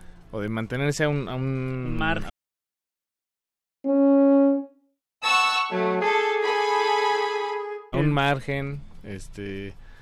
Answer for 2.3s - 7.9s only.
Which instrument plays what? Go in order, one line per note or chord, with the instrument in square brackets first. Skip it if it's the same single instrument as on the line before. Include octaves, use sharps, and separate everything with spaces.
[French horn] C#4
[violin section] F#5 C#6 E6 [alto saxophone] A5
[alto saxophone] F#3 [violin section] A3
[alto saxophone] G#4 [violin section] A4
[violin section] A4 G#5 B5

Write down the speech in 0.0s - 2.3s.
o de mantenerse a un, a un, Margen.